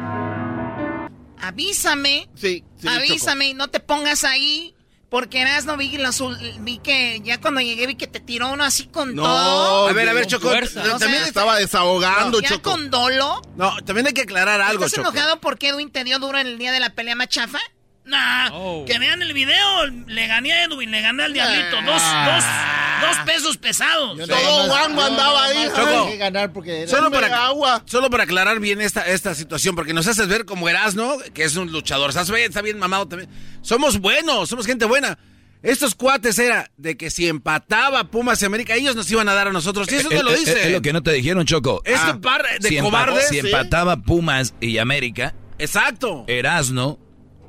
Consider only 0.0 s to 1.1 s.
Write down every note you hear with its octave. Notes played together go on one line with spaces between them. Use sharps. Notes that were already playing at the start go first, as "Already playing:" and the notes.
Already playing: G#2 E3 B3
G#3
B2
C2
D4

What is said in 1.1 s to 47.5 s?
avísame. Sí, sí, avísame y no te pongas ahí. Porque eras no vi, los vi que ya cuando llegué vi que te tiró uno así con No, todo. A ver, a ver, Choco. no, sea, también, estaba desahogando, ya Choco. con dolo. no, también hay que aclarar algo, ¿Estás Choco. enojado porque Edwin te dio duro en el día de la pelea machafa? Nah, Oh. que vean el video. Le gané a Edwin, le gané al Diablito. Dos, Ah. dos, dos pesos pesados. Yo Todo guango andaba ahí. Choco. tenía que ganar porque era- Solo para, agua. solo para aclarar bien esta, esta situación, porque nos haces ver como Erasno, que es un luchador, está bien, está bien mamado también. Somos buenos, somos gente buena. Estos cuates era de que si empataba Pumas y América, ellos nos iban a dar a nosotros. Y eso Eh, no lo eh, dice. Es lo que no te dijeron, Choco. Este Ah, par de si empa- cobardes. Si empataba Pumas y América, Exacto. Erasno